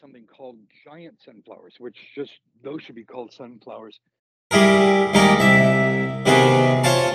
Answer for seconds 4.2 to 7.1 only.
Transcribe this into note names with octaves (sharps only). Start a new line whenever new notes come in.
G3 E4 G#4 A#4
D#2 G3 G#3 D#4 A#4
C2 E5
C3 D#3 B3 F#4 G#4
F4 C5 C#5 F5 A5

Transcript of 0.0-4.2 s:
something called giant sunflowers, which just, those should be called sunflowers.